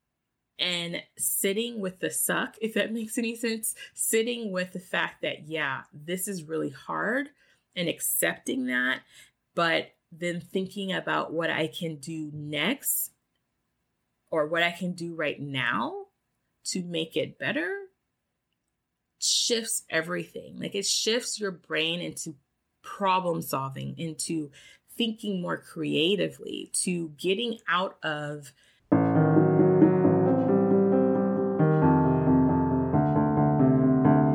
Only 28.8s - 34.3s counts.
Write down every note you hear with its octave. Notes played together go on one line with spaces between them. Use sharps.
A1
D#3
F#3
F#3
F#3
A1
C4
G3
G3
C4
G3
G3
D#3
F2
C3
F2
F2
C3
D2
D2
D2
C3
C3
D2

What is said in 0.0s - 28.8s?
and sitting with the suck, if that makes any sense, sitting with the fact that, yeah, this is really hard and accepting that, but then thinking about what I can do next or what I can do right now to make it better shifts everything. Like it shifts your brain into problem solving, into thinking more creatively, to getting out of